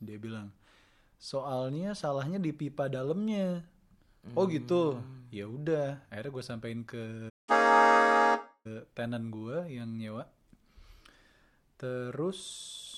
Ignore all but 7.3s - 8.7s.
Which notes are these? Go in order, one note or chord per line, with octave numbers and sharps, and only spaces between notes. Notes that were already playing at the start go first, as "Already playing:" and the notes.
A#3 C#4 D#4 G#4